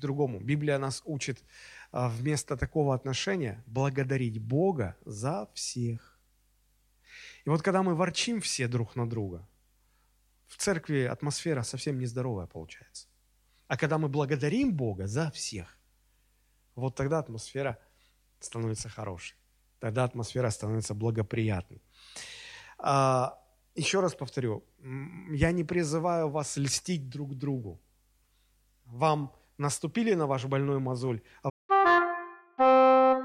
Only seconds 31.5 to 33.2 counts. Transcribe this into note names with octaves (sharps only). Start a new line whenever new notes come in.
G4
F4
C4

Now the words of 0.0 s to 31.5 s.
другому. Библия нас учит а, вместо такого отношения благодарить Бога за всех. И вот когда мы ворчим все друг на друга, в церкви атмосфера совсем нездоровая получается. А когда мы благодарим Бога за всех, вот тогда атмосфера становится хорошей. Тогда атмосфера становится благоприятной. А, еще раз повторю, я не призываю вас льстить друг другу вам наступили на ваш больной мозоль, а